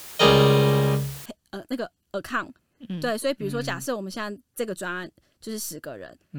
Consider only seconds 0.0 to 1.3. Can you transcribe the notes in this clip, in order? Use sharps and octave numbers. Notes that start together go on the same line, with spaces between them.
C#2 G3 G#4 A#4 D#5